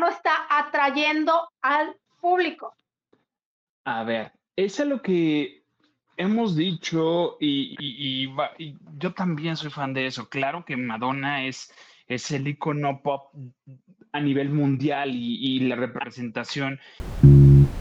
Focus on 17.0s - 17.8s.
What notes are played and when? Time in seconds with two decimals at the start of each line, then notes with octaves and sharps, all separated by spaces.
17.23 C#2